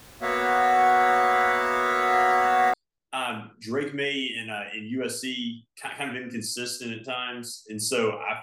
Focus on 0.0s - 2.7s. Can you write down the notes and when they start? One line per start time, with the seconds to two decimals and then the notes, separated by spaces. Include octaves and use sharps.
0.22 A#3 B3 F#4 C#5 E5 F5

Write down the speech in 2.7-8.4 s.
um, Drake Maye and uh, in USC kind of inconsistent at times, and so I